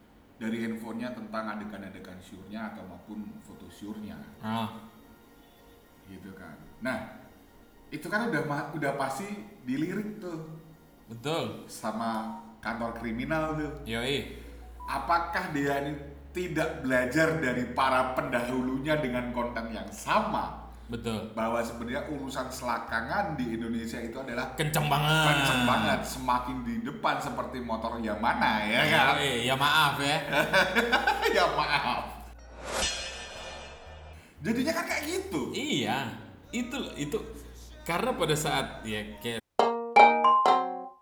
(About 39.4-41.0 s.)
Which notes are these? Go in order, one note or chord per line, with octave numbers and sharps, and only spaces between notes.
A#3
A#3 D#4 G#5
C6
F#3 C4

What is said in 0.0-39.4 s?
dari handphonenya tentang adegan-adegan syurnya atau maupun foto syurnya Ah, gitu kan. Nah, itu kan udah udah pasti dilirik tuh betul. sama kantor kriminal tuh. Yoi. Apakah dia ini tidak belajar dari para pendahulunya dengan konten yang sama Betul. bahwa sebenarnya urusan selakangan di Indonesia itu adalah Kenceng banget. kenceng banget semakin di depan seperti motor Yamaha ya kan Yoi, ya maaf ya. ya maaf jadinya kan kayak gitu Iya, itu itu karena pada saat ya kayak